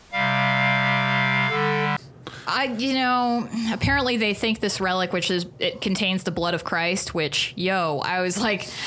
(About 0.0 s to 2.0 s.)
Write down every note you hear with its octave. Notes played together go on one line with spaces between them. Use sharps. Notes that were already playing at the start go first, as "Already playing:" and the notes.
C3 G3 F5
D3 G3 A4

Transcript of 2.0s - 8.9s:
I, you know, apparently they think this relic, which is it contains the blood of Christ. Which, yo, I was like,